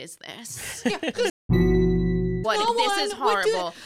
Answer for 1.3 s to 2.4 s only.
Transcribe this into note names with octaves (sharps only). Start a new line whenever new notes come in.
G1 B2 E3 F3 F#4 B6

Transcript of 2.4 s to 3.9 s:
What- no this one is would do- horrible.